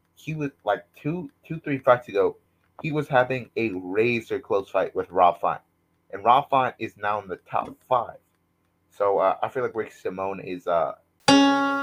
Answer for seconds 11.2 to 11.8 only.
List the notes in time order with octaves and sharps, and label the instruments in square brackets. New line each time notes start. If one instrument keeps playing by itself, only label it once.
[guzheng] C#4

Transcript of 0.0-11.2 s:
he was like two, two, three fights ago, he was having a razor close fight with Rob Font, and Rob Font is now in the top five. So uh, I feel like Ricky Simone is uh